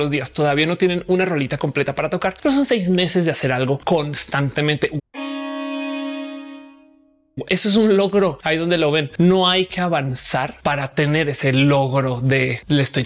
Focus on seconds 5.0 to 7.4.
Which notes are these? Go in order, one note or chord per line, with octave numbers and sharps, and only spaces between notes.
C#4 D#4